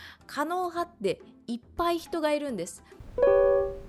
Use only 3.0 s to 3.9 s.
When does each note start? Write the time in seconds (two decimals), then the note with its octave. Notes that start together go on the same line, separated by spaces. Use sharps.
3.18 B4
3.23 C#5
3.27 G4